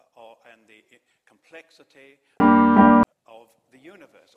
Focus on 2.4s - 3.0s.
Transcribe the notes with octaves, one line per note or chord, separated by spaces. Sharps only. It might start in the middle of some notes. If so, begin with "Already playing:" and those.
Already playing: G2 G3 A#3 G4
G2 G3 A#3 G4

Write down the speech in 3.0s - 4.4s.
of the universe.